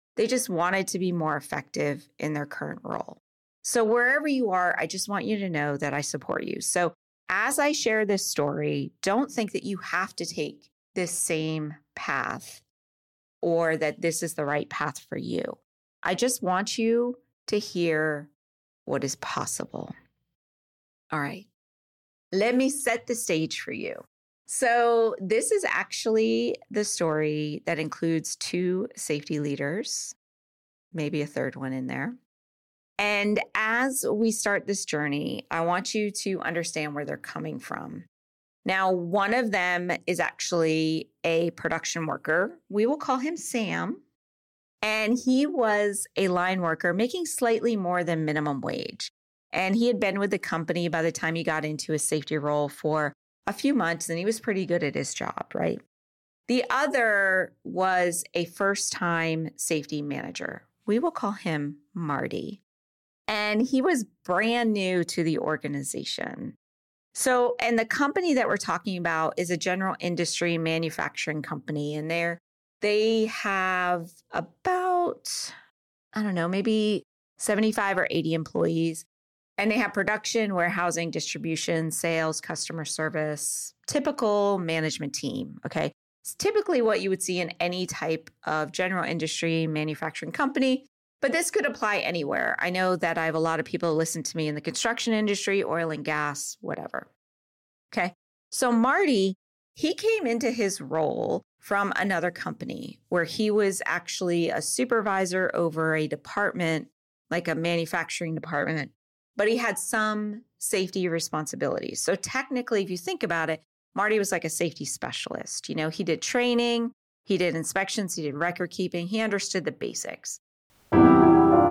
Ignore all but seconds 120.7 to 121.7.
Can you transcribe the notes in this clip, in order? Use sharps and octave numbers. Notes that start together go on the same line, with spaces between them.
E2 C3 G3 B3 E4 G4
E4 G4
D4 F4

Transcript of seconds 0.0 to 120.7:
They just wanted to be more effective in their current role. So, wherever you are, I just want you to know that I support you. So, as I share this story, don't think that you have to take this same path or that this is the right path for you. I just want you to hear what is possible. All right. Let me set the stage for you. So, this is actually the story that includes two safety leaders, maybe a third one in there. And as we start this journey, I want you to understand where they're coming from. Now, one of them is actually a production worker. We will call him Sam. And he was a line worker making slightly more than minimum wage. And he had been with the company by the time he got into a safety role for a few months and he was pretty good at his job, right? The other was a first time safety manager. We will call him Marty. And he was brand new to the organization. So, and the company that we're talking about is a general industry manufacturing company. And they're, they have about, I don't know, maybe 75 or 80 employees. And they have production, warehousing, distribution, sales, customer service, typical management team. Okay. It's typically what you would see in any type of general industry manufacturing company, but this could apply anywhere. I know that I have a lot of people listen to me in the construction industry, oil and gas, whatever. Okay. So Marty, he came into his role from another company where he was actually a supervisor over a department, like a manufacturing department but he had some safety responsibilities. So technically, if you think about it, Marty was like a safety specialist. You know, he did training, he did inspections, he did record keeping, he understood the basics.